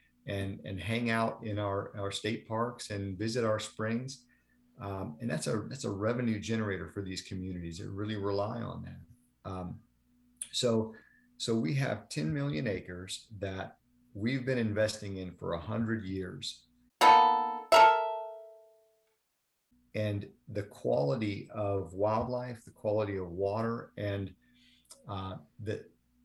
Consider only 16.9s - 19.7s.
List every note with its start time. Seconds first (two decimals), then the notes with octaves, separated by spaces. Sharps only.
17.01 A#3 B3 D#4 A4
17.72 A4 A#4 E5